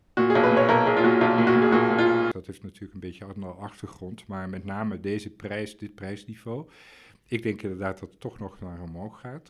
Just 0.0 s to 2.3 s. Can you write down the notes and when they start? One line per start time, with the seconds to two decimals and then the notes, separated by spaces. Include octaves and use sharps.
0.17 A#2 F#4
0.30 G#4
0.35 B1
0.43 B4
0.51 A#2
0.57 C#5
0.69 B1 A#4
0.86 B1 G#4
0.97 F4
1.04 A#2 F#4
1.21 B1 F4
1.38 A#2
1.47 F#4
1.56 A#2
1.62 G#4
1.72 A#2 F#4
1.90 A#2
1.99 F4